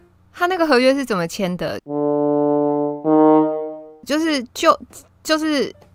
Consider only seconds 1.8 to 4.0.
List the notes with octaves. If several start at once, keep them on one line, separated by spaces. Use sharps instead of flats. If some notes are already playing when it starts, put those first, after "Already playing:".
D3
D#3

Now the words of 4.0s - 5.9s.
就是就就是，